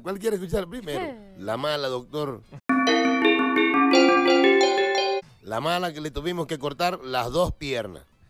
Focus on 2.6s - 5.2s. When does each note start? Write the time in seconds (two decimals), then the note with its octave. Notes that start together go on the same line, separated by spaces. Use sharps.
2.69 C4
2.87 E4 A#4 F5
3.05 C4
3.22 E4 G#4
3.39 C4
3.56 E4 G#4
3.74 C#4
3.91 F4 C5 G5
4.09 C#4
4.26 F4 C5 G5
4.44 G4
4.61 C#5 G5
4.78 G4
4.95 C#5 G5